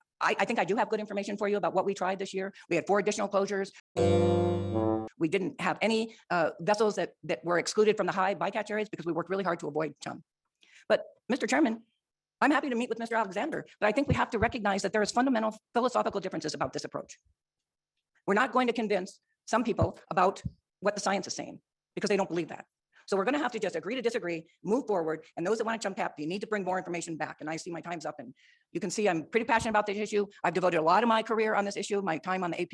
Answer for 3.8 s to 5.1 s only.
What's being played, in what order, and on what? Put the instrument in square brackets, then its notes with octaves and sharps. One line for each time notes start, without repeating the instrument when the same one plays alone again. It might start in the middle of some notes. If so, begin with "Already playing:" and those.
[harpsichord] G2 [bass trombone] F3
[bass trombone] A2